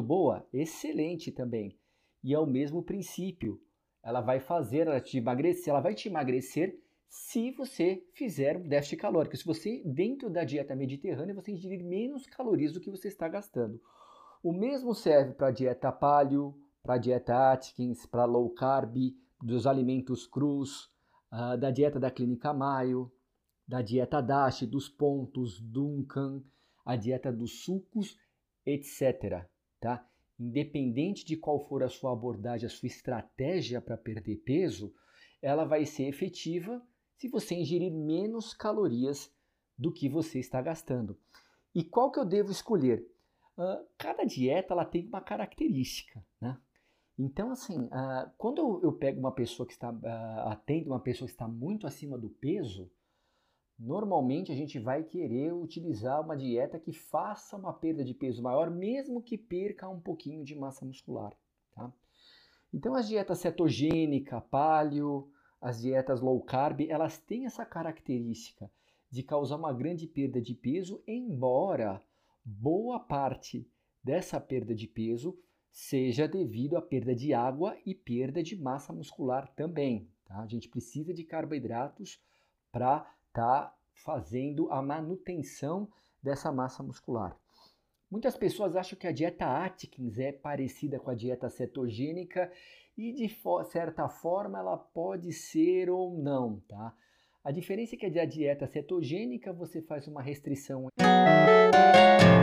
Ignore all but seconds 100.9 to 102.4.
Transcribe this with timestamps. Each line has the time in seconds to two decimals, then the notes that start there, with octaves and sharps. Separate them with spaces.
100.99 F#3 B3 G#4
101.26 D#3 E5
101.47 A4
101.73 G3 F4 F#5
101.94 G#3 C#5 F5 A#5
102.19 F2 A2 C3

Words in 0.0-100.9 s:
boa? Excelente também. E é o mesmo princípio. Ela vai fazer ela te emagrecer, ela vai te emagrecer se você fizer um déficit calórico. Se você, dentro da dieta mediterrânea, você ingerir menos calorias do que você está gastando. O mesmo serve para a dieta paleo, para a dieta Atkins, para low carb, dos alimentos crus, uh, da dieta da Clínica Mayo, da dieta DASH, dos pontos, Duncan, a dieta dos sucos, etc. Tá? Independente de qual for a sua abordagem, a sua estratégia para perder peso, ela vai ser efetiva se você ingerir menos calorias do que você está gastando. E qual que eu devo escolher? Uh, cada dieta ela tem uma característica, né? Então, assim, uh, quando eu pego uma pessoa que está, uh, atendo uma pessoa que está muito acima do peso, normalmente a gente vai querer utilizar uma dieta que faça uma perda de peso maior, mesmo que perca um pouquinho de massa muscular, tá? Então, as dietas cetogênica, paleo, as dietas low carb, elas têm essa característica de causar uma grande perda de peso, embora boa parte dessa perda de peso seja devido à perda de água e perda de massa muscular também. Tá? A gente precisa de carboidratos para estar tá fazendo a manutenção dessa massa muscular. Muitas pessoas acham que a dieta Atkins é parecida com a dieta cetogênica e de certa forma ela pode ser ou não, tá? A diferença é que a dieta cetogênica você faz uma restrição